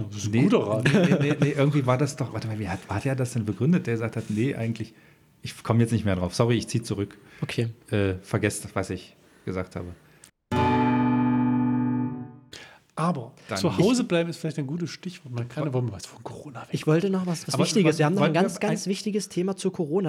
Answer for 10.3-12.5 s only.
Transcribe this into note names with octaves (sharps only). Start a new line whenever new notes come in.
B2 D3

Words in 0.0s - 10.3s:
Das ist ein Nee, guter Rat. Nee, nee, nee, irgendwie war das doch, warte mal, wie hat, hat er das denn begründet? Der gesagt hat, nee, eigentlich, ich komme jetzt nicht mehr drauf. Sorry, ich ziehe zurück. Okay. Äh, vergesst, was ich gesagt habe.